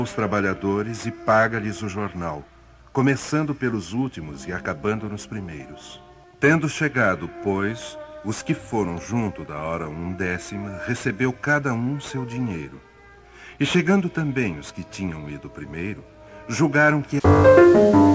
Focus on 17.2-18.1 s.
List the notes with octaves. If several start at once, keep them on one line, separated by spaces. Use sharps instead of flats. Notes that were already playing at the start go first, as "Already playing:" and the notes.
G1
C5
F4
G#3
G2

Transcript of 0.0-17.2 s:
os trabalhadores e paga-lhes o jornal, começando pelos últimos e acabando nos primeiros. Tendo chegado, pois, os que foram junto da hora undécima, recebeu cada um seu dinheiro. E chegando também os que tinham ido primeiro, julgaram que